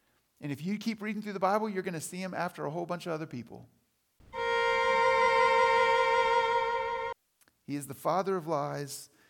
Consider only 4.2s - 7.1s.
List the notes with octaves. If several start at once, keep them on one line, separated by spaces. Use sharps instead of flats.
A#4 C5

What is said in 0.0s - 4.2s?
And if you keep reading through the Bible, you're going to see him after a whole bunch of other people.